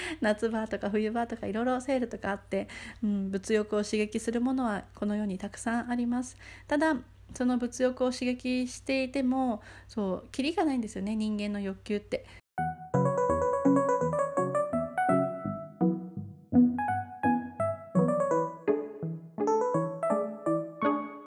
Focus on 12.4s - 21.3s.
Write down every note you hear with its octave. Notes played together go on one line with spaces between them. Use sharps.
E2 F#5
C#3 F#3 C#4 B4
C#5
B4
E2 C#5
B4
C#5
C#3 F#3 C#4 B4
C#5
B4
E2 B4
D5
C#5
C#3 F#3 C#4 C#5
D5
E2 E5
F#5
C#3 F#3 C#4 E5
G#1
F#2 E3 B3
G#1
F#2 E3 B3
G#5
G#1 F#5
F#2 E3 B3 G#5
G#1 E5
F#2 E3 B3 C#5
D5
C#5
E3 B4
A3 D4 G#4
E3
A3 D4 G#4
A4
B4
E3 C#5
E5
A3 D4 G#4 D5
E3 D5
A3 D4 G#4 C#6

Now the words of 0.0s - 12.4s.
夏場とか冬場とかいろいろセールとかあって、うん、物欲を刺激するものはこの世にたくさんあります。ただその物欲を刺激していてもそうキリがないんですよね人間の欲求って。